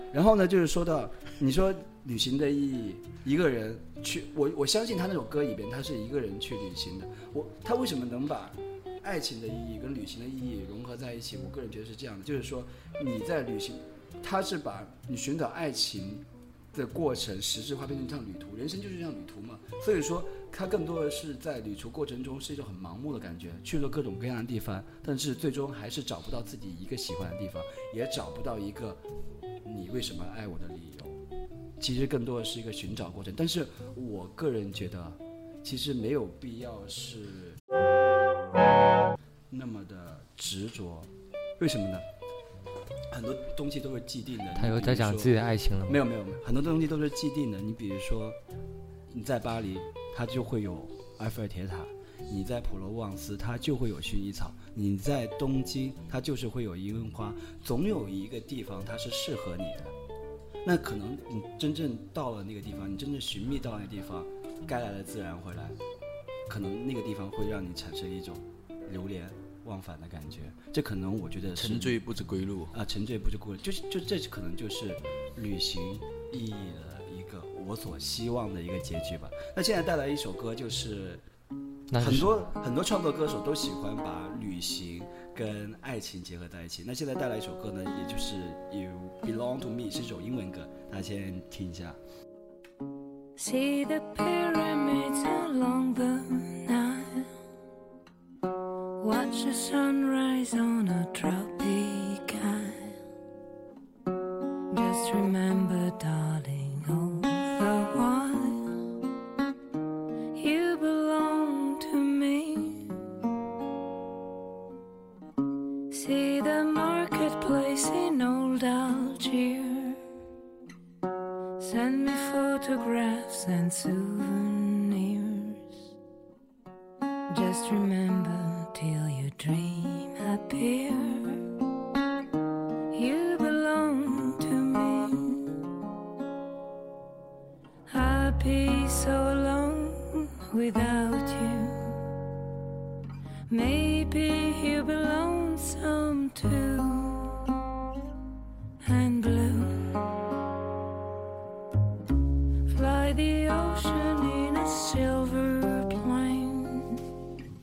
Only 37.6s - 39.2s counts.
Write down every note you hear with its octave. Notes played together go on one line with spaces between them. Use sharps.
F#2 G4 C5
D2 A2 F#3 B4 D#5 G#5